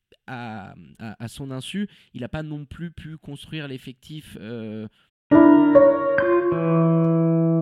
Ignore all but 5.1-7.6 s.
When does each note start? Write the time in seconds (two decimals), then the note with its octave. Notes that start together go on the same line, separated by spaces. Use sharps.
5.31 D4 E4 A#4
5.75 C#5
6.18 F4 C6 G6
6.52 E3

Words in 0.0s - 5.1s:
à, à- à son insu, il n'a pas non plus pu construire l'effectif